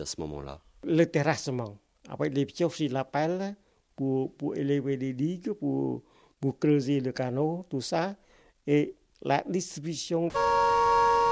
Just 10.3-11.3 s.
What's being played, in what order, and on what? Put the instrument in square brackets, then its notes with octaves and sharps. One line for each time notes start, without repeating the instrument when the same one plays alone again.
[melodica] A#4 C#5